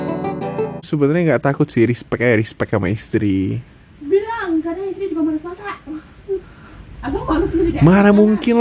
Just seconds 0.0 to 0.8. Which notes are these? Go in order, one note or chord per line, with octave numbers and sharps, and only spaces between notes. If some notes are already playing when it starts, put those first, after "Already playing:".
Already playing: E2 D3 F#3
E4
G4
E2 C#3 E3 G3 G4
A4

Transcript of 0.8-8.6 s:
sebenarnya nggak takut sih respect aja respect sama istri. Bilang karena istri juga malas masak. Mana mungkin